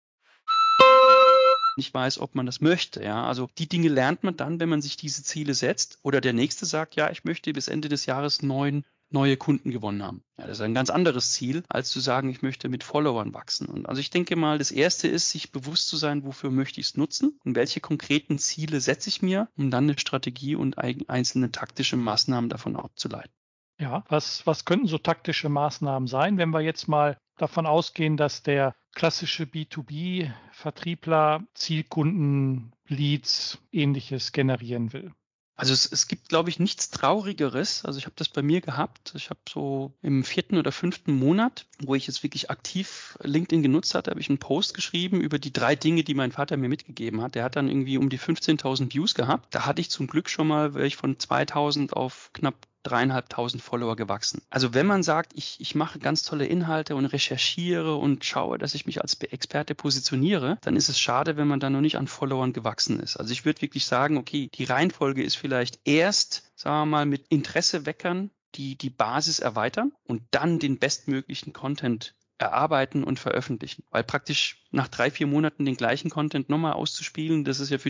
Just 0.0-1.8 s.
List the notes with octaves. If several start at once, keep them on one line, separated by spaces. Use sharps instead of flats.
E6
C5